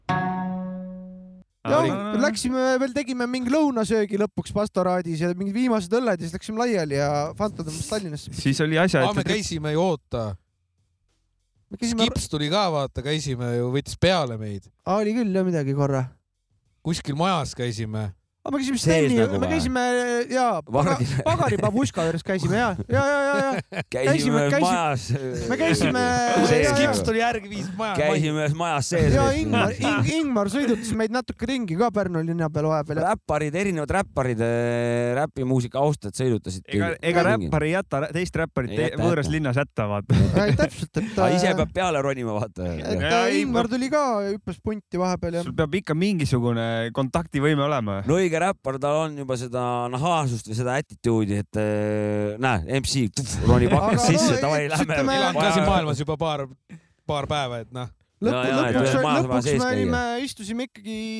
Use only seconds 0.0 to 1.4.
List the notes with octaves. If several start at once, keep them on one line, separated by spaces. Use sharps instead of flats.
F#3